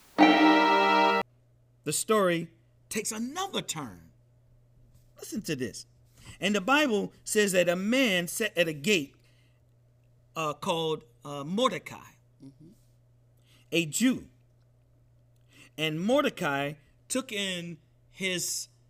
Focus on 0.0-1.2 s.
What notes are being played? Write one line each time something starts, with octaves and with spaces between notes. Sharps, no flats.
G3 D#4 G4 A#4 E5 G5